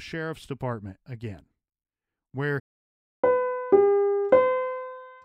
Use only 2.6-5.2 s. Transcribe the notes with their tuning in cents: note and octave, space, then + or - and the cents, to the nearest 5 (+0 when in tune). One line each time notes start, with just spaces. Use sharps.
B4 +25
G4 +45
C5 -40